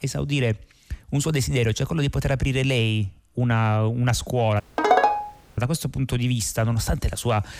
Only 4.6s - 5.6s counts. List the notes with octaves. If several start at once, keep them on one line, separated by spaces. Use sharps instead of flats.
D#4
G#4
F#5
C#5
G#5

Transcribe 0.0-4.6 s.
esaudire un suo desiderio, cioè quello di poter aprire lei una, una, scuola.